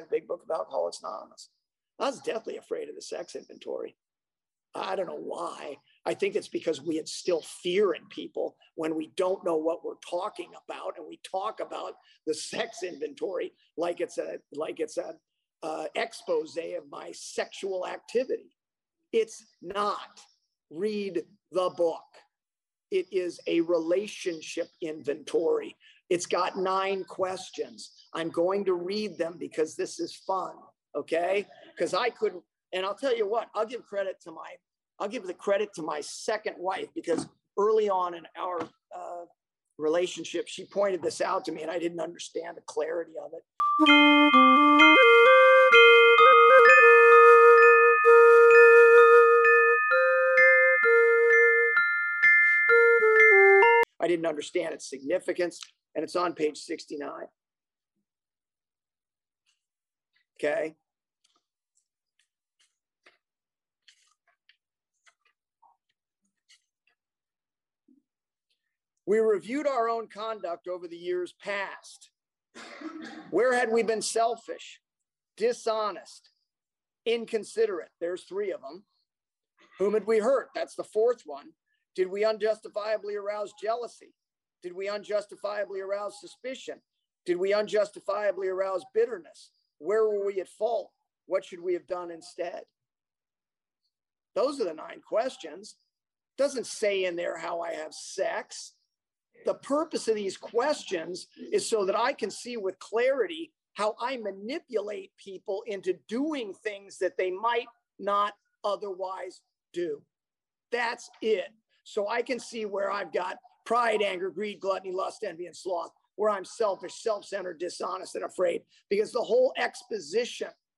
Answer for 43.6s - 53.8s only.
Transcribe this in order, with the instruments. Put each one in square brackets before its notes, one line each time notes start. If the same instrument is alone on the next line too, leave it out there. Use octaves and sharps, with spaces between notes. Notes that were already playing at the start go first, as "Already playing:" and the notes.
Already playing: [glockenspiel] D6
[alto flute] D#4
[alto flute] D4 [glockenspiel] F6 C7 D#7 G7
[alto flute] C4 [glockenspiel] D6
[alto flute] D4
[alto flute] D#4 [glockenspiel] F6 C7 D#7 G7
[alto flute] C5
A#4
[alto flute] C5 [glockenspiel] D6
[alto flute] A#4 [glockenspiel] F6 C7 D#7 G7
[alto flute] A#4 [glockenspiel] D#6
[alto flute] C5
A#4
C5
A#4
[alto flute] C5 [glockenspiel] A6 D#7
[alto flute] C5
A#4
[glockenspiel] D#6
A6 D#7
[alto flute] A#4 [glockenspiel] D#6
[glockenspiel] A6 D#7
D#6
A6 D#7
[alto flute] C5 [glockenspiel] F6
[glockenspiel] A6 C7
[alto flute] A#4 [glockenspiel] F6
[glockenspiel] A6 C7
F6
A6 C7
[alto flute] A#4 [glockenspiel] F6
[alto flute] A4
[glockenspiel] A6 C7
[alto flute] G4
[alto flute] A#4 [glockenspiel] A#5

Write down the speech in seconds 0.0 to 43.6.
the big book of Alcoholics Anonymous. I was deathly afraid of the sex inventory. I don't know why. I think it's because we instill fear in people when we don't know what we're talking about, and we talk about the sex inventory like it's a like it's a uh, expose of my sexual activity. It's not. Read the book. It is a relationship inventory. It's got nine questions. I'm going to read them because this is fun. Okay. Because I couldn't, and I'll tell you what, I'll give credit to my, I'll give the credit to my second wife because early on in our uh, relationship, she pointed this out to me and I didn't understand the clarity of it.